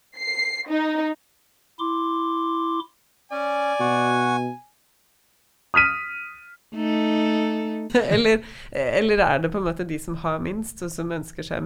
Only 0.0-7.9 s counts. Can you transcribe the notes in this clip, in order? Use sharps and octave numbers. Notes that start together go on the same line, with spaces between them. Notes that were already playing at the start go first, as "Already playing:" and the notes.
C7
D#4
E4 C6 D6
C#4 D5 G#5
B2 F#4 F#5
D#6 F6 B6 D#7
A3 D#4 A4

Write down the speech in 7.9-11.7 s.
eller, eller er det på en måte de som har minst, og som ønsker seg